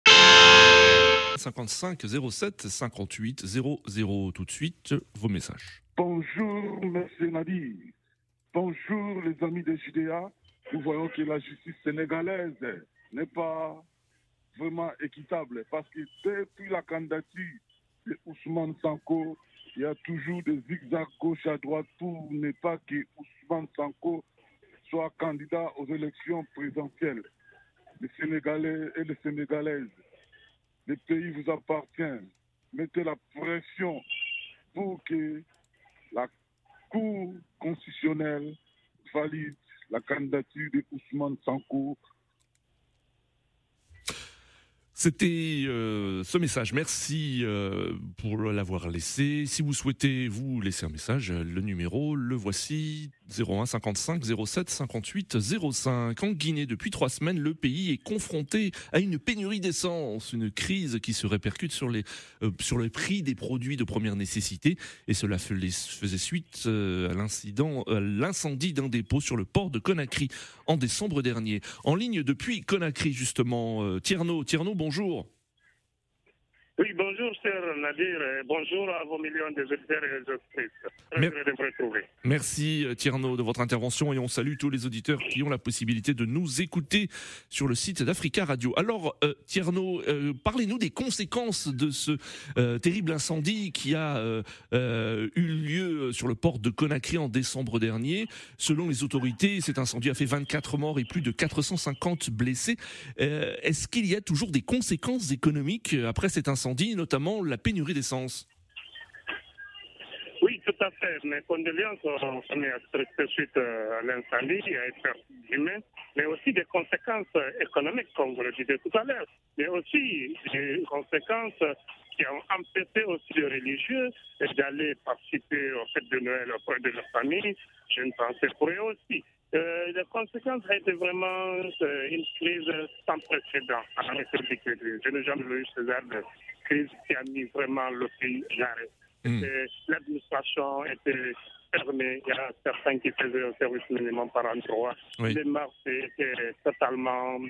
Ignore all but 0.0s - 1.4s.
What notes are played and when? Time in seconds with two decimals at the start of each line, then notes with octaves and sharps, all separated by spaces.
0.07 A4 C5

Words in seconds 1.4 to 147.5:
55 07 58 00. Tout de suite, vos messages. Bonjour, monsieur Nadi. Bonjour, les amis de JDA. Nous voyons que la justice sénégalaise n'est pas vraiment équitable parce que depuis la candidature de Ousmane Sanko, il y a toujours des zigzags gauche à droite pour ne pas que Ousmane Sanko soit candidat aux élections présidentielles. Les Sénégalais et les Sénégalaises, le pays vous appartient. Mettez la pression pour que la Cour constitutionnelle valide la candidature de Ousmane Sanko c'était euh, ce message. Merci euh, pour l'avoir laissé. Si vous souhaitez vous laisser un message, le numéro, le voici 01 55 07 58 05. En Guinée, depuis trois semaines, le pays est confronté à une pénurie d'essence, une crise qui se répercute sur les euh, sur le prix des produits de première nécessité. Et cela faisait suite à l'incident, l'incendie d'un dépôt sur le port de Conakry en décembre dernier. En ligne depuis Conakry, justement, Tierno. Tierno, bon bonjour. Bonjour, cher Nadir. Bonjour à vos millions de auditeurs et de vous retrouver. Merci, euh, Tierno, de votre intervention et on salue tous les auditeurs qui ont la possibilité de nous écouter sur le site d'Africa Radio. Alors, euh, Tierno, euh, parlez-nous des conséquences de ce terrible incendie qui a eu lieu sur le port de Conakry en décembre dernier. Selon les autorités, cet incendie a fait 24 morts et plus de 450 blessés. Est-ce qu'il y a toujours des conséquences économiques après cet incendie notamment la pénurie d'essence. Oui, tout à fait. Mes condoléances sont suite euh, à l'incendie et à être humain, mais aussi des conséquences économiques, comme vous le disiez tout à l'heure, mais aussi des conséquences qui ont empêché aussi les religieux d'aller participer au fête de Noël auprès de leur famille. Je ne pensais pour eux aussi. Euh, les conséquences ont été vraiment euh, une crise sans précédent la République. Je n'ai jamais vu ce genre de crise qui a mis vraiment le pays à l'arrêt. Hmm. L'administration était fermée. Il y a certains qui faisaient un service minimum par endroit. Les marchés étaient totalement